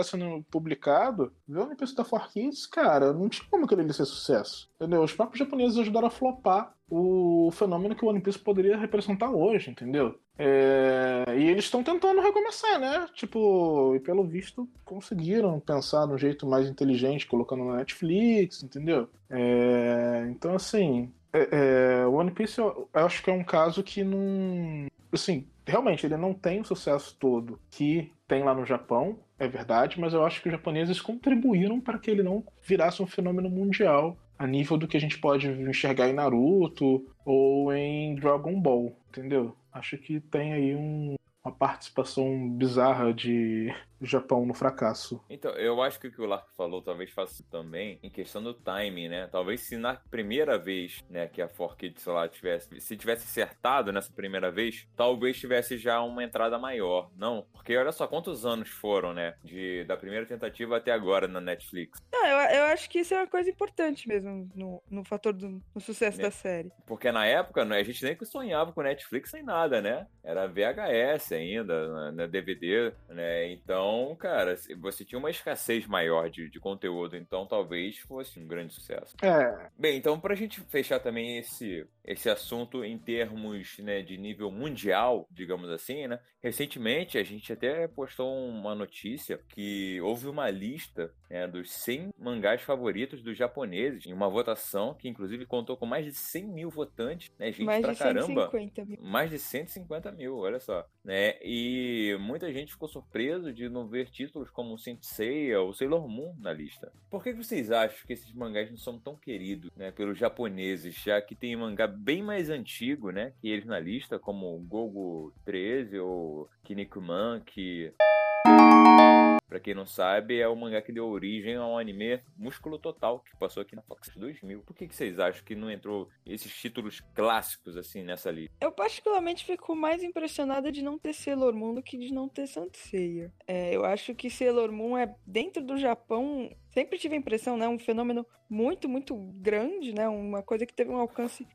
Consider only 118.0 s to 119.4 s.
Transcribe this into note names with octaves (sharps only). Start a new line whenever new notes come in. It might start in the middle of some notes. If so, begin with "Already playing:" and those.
Already playing: D#5 G#5
A#3 D#4 G#4 F#5 A#5
G#5 C#6
G#5 C#6
F#5 A#5
D#5 G#5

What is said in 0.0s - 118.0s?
sendo publicado, ver o One Piece da 4Kids, cara, não tinha como aquele ser sucesso. Entendeu? Os próprios japoneses ajudaram a flopar o fenômeno que o One Piece poderia representar hoje, entendeu? É... E eles estão tentando recomeçar, né? Tipo, e pelo visto conseguiram pensar de um jeito mais inteligente, colocando na Netflix, entendeu? É... Então, assim, é, é, One Piece eu, eu, acho que é um caso que não. Assim, realmente, ele não tem o sucesso todo que tem lá no Japão, é verdade, mas eu acho que os japoneses contribuíram para que ele não virasse um fenômeno mundial a nível do que a gente pode enxergar em Naruto ou em Dragon Ball, entendeu? Acho que tem aí um, uma participação bizarra de Japão no fracasso. Então, eu acho que o que o Lark falou talvez faça também em questão do timing, né? Talvez se na primeira vez, né, que a 4Kids lá tivesse, se tivesse acertado nessa primeira vez, talvez tivesse já uma entrada maior. Não, porque olha só quantos anos foram, né, de, da primeira tentativa até agora na Netflix. Não, eu, eu acho que isso é uma coisa importante mesmo no, no fator do no sucesso da série. Porque na época, né, a gente nem sonhava com Netflix sem nada, né? Era VHS ainda, né, DVD, né? Então então, cara, você tinha uma escassez maior de, de conteúdo, então talvez fosse um grande sucesso. É. Bem, então pra gente fechar também esse, esse assunto em termos né, de nível mundial, digamos assim, né? Recentemente a gente até postou uma notícia que houve uma lista né, dos 100 mangás favoritos dos japoneses em uma votação que inclusive contou com mais de 100 mil votantes, né? Gente mais pra de caramba. 150 mil. Mais de 150 mil, olha só. Né? E muita gente ficou surpreso de não ver títulos como Saint Seiya ou Sailor Moon na lista. Por que vocês acham que esses mangás não são tão queridos né, pelos japoneses, já que tem mangá bem mais antigo né, que eles na lista, como Gogo 13 ou Kinnikuman, que,